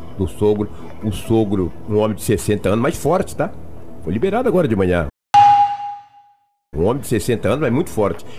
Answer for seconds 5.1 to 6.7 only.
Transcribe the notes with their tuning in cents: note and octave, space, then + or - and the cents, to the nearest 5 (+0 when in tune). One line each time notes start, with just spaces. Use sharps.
G#5 -30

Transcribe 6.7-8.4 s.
Um homem de 60 anos, mas muito forte.